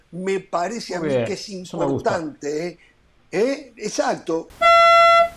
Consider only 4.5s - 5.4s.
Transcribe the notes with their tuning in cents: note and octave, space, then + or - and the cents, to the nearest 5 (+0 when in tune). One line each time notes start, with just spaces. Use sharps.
E5 +45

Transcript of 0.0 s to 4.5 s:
me parece a mí que es importante, ¿eh? ¿Eh? exacto,